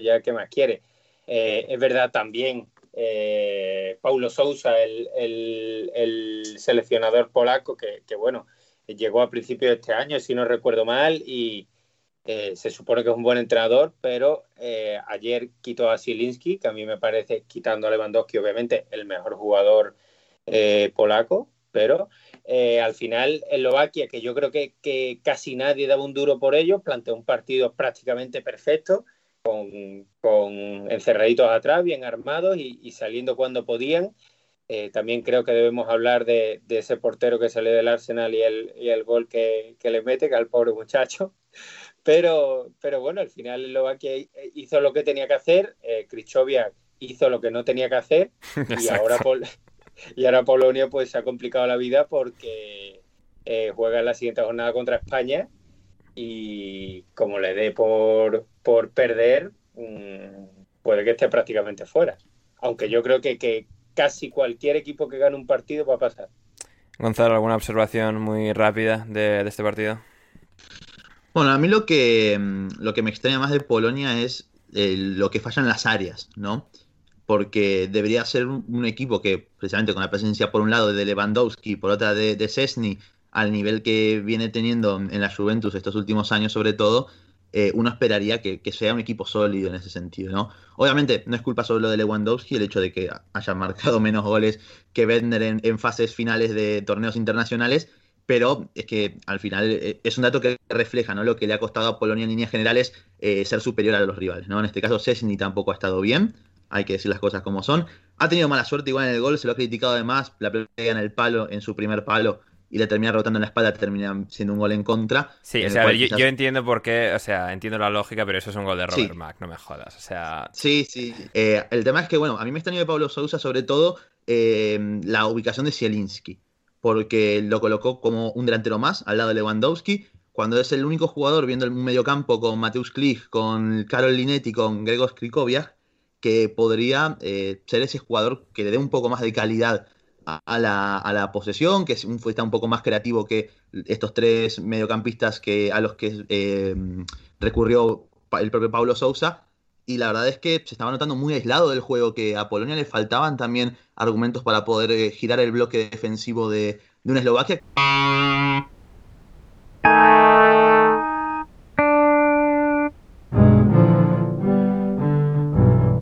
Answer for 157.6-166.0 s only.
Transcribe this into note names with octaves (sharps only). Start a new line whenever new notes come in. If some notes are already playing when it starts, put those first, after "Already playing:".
C#3
D#3 A3 D#4 G#5
D4
B1 G2 G#3
A#2 D3 E3 F3
G3 B3
D3
B1 G2 E3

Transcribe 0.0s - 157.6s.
ya, ¿qué más quiere? Eh, es verdad también eh, Paulo Sousa, el, el, seleccionador polaco, que, que bueno llegó a principios de este año, si no recuerdo mal, y eh, se supone que es un buen entrenador, pero eh, ayer quitó a Zielinski, que a mí me parece, quitando a Lewandowski, obviamente, el mejor jugador eh, polaco, pero al final Eslovaquia, que yo creo que, casi nadie daba un duro por ellos, planteó un partido prácticamente perfecto, con, con encerraditos atrás, bien armados y saliendo cuando podían. Eh, también creo que debemos hablar de, ese portero que sale del Arsenal y el, y el gol que, le mete, que al pobre muchacho. Pero, pero bueno, al final Eslovaquia hizo lo que tenía que hacer, eh, hizo lo que no tenía que hacer y ahora, y ahora Polonia pues se ha complicado la vida porque eh, juega en la siguiente jornada contra España y como le dé por, por perder, mm, puede que esté prácticamente fuera. Aunque yo creo que, que, casi cualquier equipo que gane un partido va a pasar. Gonzalo, ¿alguna observación muy rápida de, este partido? Bueno, a mí lo que, mm, lo que me extraña más de Polonia es eh, lo que fallan las áreas, ¿no? Porque debería ser un, equipo que, precisamente con la presencia por un lado de Lewandowski y por otra de, de Cesny, al nivel que viene teniendo en la Juventus estos últimos años sobre todo, eh, uno esperaría que, sea un equipo sólido en ese sentido, ¿no? Obviamente no es culpa solo lo de Lewandowski el hecho de que haya marcado menos goles que Bender en, fases finales de torneos internacionales, pero es que al final eh, es un dato que refleja ¿no? lo que le ha costado a Polonia en líneas generales eh, ser superior a los rivales, ¿no? En este caso Cesny tampoco ha estado bien, hay que decir las cosas como son. Ha tenido mala suerte igual en el gol, se lo ha criticado además, la pega en el palo, en su primer palo, y le termina rebotando en la espalda, termina siendo un gol en contra. Sí, o sea, yo, entiendo por qué, o sea, entiendo la lógica, pero eso es un gol de Robert Mack, no me jodas, o sea... Sí, sí. Eh, el tema es que, bueno, a mí me extrañó de Pablo Sousa sobre todo eh, la ubicación de Zielinski, porque lo colocó como un delantero más al lado de Lewandowski, cuando es el único jugador viendo un mediocampo con Mateus Klich, con Karol Linetti, con Gregor Skrikoviak, que podría eh, ser ese jugador que le dé un poco más de calidad a, la, posesión, que está un poco más creativo que estos tres mediocampistas que, a los que eh, recurrió el propio Pablo Sousa. Y la verdad es que se estaba notando muy aislado del juego, que a Polonia le faltaban también argumentos para poder eh, girar el bloque defensivo de, de una Eslovaquia